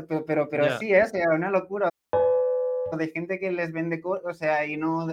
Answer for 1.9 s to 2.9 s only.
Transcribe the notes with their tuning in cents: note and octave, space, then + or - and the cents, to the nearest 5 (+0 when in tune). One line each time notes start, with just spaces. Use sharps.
B4 +35 D5 -15 G#5 +25